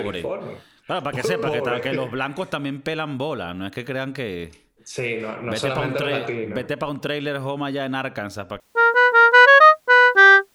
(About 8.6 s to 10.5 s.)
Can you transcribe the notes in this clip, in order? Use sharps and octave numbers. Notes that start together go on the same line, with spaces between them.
A#4
B4
A#4
B4
C#5
D#5
B4
G4